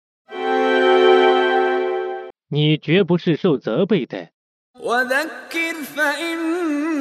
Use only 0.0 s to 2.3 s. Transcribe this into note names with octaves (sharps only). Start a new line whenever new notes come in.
C4 F#4 A4 E5 G5